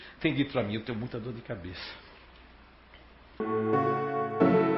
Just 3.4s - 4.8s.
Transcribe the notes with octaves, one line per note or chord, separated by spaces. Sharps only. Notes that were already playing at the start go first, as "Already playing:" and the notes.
Already playing: A2 A3 F#4
C#3 A3 F#4
C#3 F#3 A3 E4 A4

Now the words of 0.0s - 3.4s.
têm dito para mim, eu tenho muita dor de cabeça.